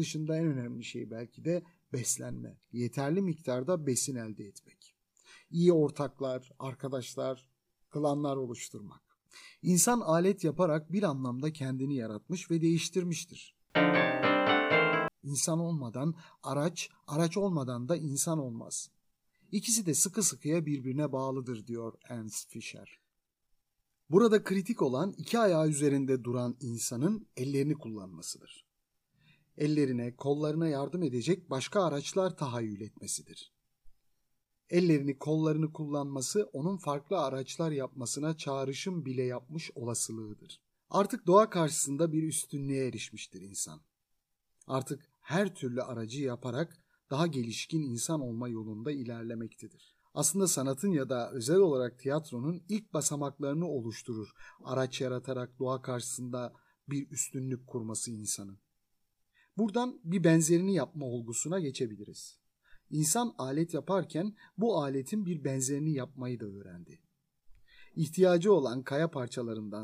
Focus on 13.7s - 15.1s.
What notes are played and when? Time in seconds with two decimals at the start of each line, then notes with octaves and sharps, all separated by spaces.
13.75 D3 F3 D#4
13.94 C3 G4 C#5 A5
14.23 G3 C4 D4 C5
14.46 A3 D4 G4 F#5
14.70 D#3 E3 C5 F5
14.93 E4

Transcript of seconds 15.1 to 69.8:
İnsan olmadan araç, araç olmadan da insan olmaz. İkisi de sıkı sıkıya birbirine bağlıdır diyor Ernst Fischer. Burada kritik olan iki ayağı üzerinde duran insanın ellerini kullanmasıdır ellerine, kollarına yardım edecek başka araçlar tahayyül etmesidir. Ellerini, kollarını kullanması onun farklı araçlar yapmasına çağrışım bile yapmış olasılığıdır. Artık doğa karşısında bir üstünlüğe erişmiştir insan. Artık her türlü aracı yaparak daha gelişkin insan olma yolunda ilerlemektedir. Aslında sanatın ya da özel olarak tiyatronun ilk basamaklarını oluşturur araç yaratarak doğa karşısında bir üstünlük kurması insanın. Buradan bir benzerini yapma olgusuna geçebiliriz. İnsan alet yaparken bu aletin bir benzerini yapmayı da öğrendi. İhtiyacı olan kaya parçalarından